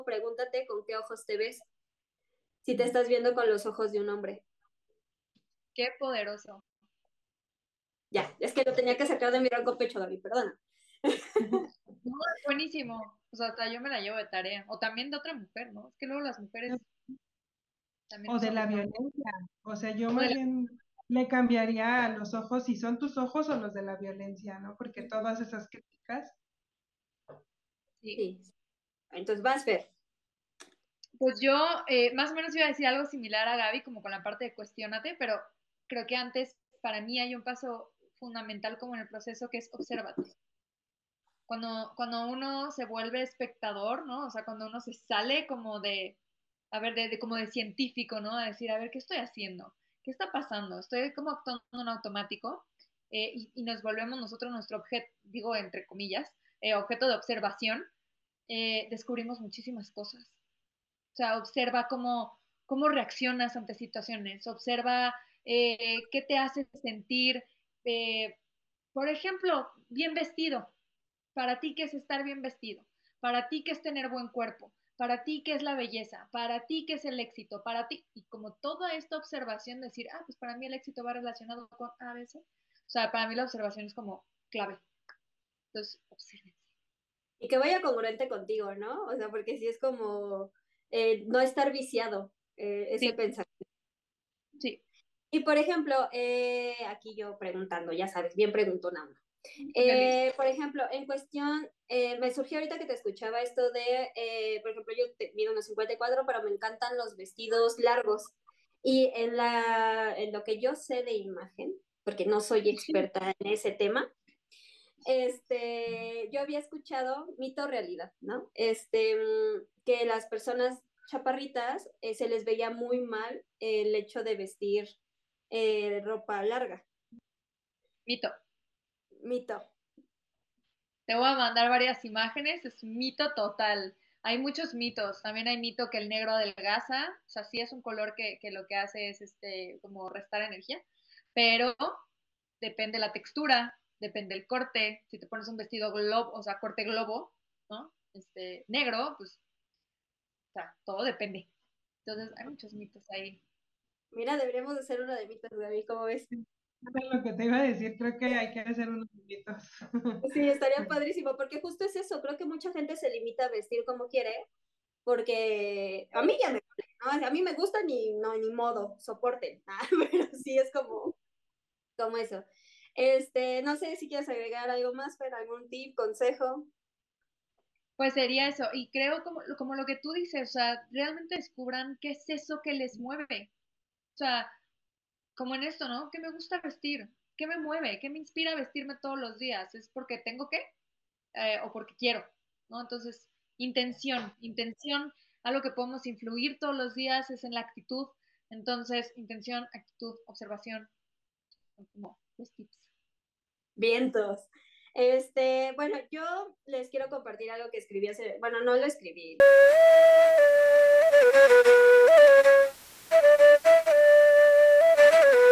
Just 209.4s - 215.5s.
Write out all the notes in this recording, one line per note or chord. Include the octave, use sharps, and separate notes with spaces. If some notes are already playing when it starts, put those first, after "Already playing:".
Already playing: C#5
E5
D5
E5
D5
B4
C#5
B4
B4
E5
D5
C#5
C#5
E5
D5
D5
E5
E5
D5
E5
D5
E5
C#5
B4